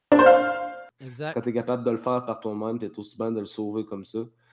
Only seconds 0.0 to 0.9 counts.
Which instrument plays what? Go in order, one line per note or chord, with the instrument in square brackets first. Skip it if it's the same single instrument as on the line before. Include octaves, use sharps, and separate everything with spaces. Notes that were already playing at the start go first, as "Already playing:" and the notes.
[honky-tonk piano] D4
C5
F5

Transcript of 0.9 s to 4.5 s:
Exact. Quand tu es capable de le faire par toi-même, tu es aussi bien de le sauver comme ça.